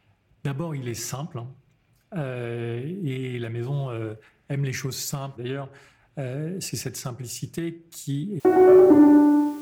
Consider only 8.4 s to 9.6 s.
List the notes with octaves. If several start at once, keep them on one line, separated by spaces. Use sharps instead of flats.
F#4
F#4
D5
G4
D4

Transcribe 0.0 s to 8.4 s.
D'abord, il est simple hein. euh, et la maison euh, aime les choses simples. D'ailleurs, euh, c'est cette simplicité qui